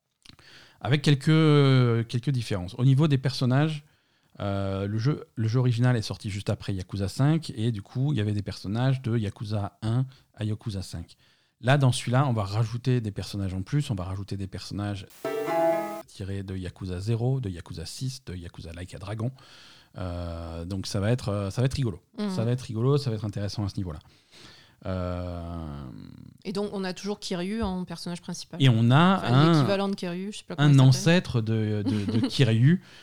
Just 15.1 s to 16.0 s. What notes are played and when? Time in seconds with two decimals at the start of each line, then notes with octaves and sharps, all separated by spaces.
15.25 G4 A4 A#4 E5
15.46 E3 E4 F4 E5 F#5 G#5
15.72 G#3